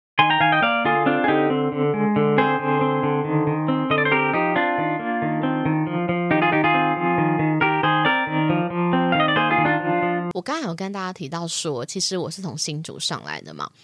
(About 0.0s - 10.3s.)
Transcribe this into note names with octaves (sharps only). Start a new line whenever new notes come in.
D#3 G#5 C6
G5 A#5
D#3 F5 G#5
D#5 G5
A#3 D5 F5
D3 F4 G#4
C4 D4 F4
G#4
D3 D#4 G4
C4
D3
G#3
D3
C4 G#4 C5
D3
C4
D3
D#3
D#3
C4
D3 D#5
D5
C5
C4 G4 A#4
F3 D#4 G4
C4 D4 F4
D#3
A#3
D#3
C4
D#3
F3
F3
D#3 D#4 G4
F4 G#4
D#3 D#4 G4
F4 G#4
C4
F3
D#3
D#3
D#3 G4 A#4
D#3 G#4 C5
C4 A#4 D5
D#3
F3
F3
C4
D#3 F5
D#5
D5
A#3 G#4 C5
F4 G#4
D#3
D4 F4
F3
F3